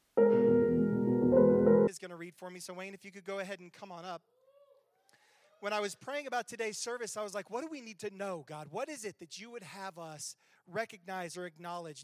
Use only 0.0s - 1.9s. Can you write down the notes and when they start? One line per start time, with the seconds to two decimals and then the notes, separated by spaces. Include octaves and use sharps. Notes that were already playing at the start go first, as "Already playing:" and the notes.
0.17 G#3 A#4
0.33 B2
0.48 E2
0.62 E2
0.77 G#3
0.92 B2
1.07 B2
1.22 E2
1.32 C5
1.36 G#3 B4
1.52 E2
1.66 G#3 A#4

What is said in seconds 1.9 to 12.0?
is going to read for me. So, Wayne, if you could go ahead and come on up when I was praying about today's service, I was like, what do we need to know, God? What is it that you would have us recognize or acknowledge,